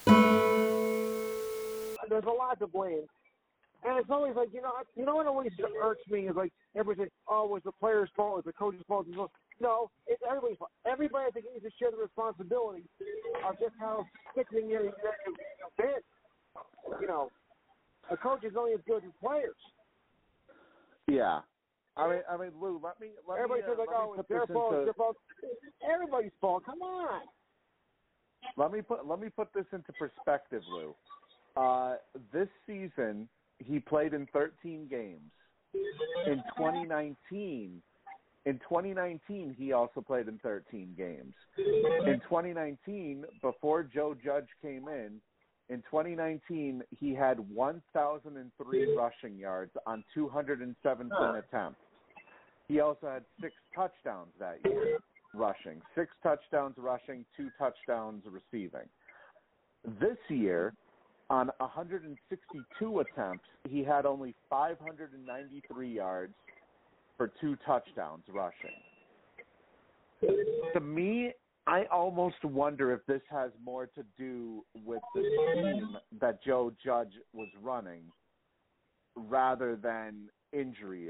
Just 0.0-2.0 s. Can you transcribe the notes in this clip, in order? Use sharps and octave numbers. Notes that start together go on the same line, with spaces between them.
A3 B4